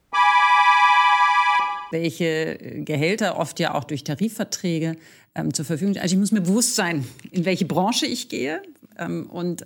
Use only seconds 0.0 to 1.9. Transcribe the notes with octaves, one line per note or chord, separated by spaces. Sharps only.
G#5 B5 D6